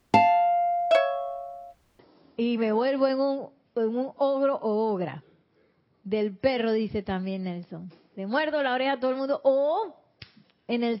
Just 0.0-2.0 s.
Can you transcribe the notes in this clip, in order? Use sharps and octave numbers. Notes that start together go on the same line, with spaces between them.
F5 A5
C#5 E5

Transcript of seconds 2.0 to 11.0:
y me vuelvo en un, un ogro o ogra. Del perro, dice también Nelson. Le muerdo la oreja a todo el mundo o en el